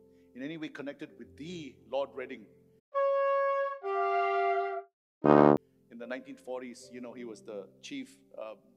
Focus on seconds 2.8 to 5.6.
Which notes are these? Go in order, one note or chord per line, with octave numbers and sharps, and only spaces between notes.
C#5
G4 F5
D2 D#4